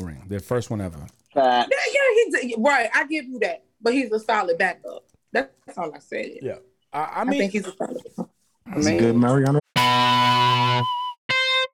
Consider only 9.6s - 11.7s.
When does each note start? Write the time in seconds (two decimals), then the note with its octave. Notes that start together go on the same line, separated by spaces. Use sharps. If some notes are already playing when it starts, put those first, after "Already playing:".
9.77 B2 F#4 B5
11.30 C5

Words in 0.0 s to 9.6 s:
ring. Their first one ever. Yeah, yeah, he's right. I give you that, but he's a solid backup. That's all I said. Yeah, I, I I mean, think he's a solid. He's a good Mariano